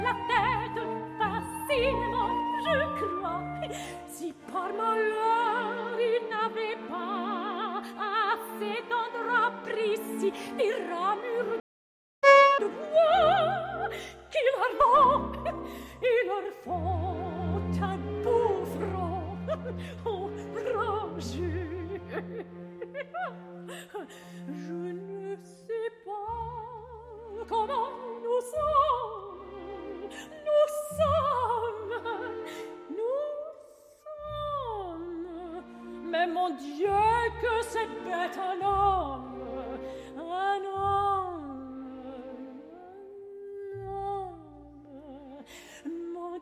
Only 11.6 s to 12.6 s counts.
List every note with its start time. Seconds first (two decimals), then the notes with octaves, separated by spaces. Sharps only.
12.24 C#5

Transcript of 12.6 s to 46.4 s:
de bois ombrageux. Je ne sais pas comment nous sommes, nous sommes, nous sommes. Mais mon Dieu, que c'est bête un homme, un homme, un homme. Mon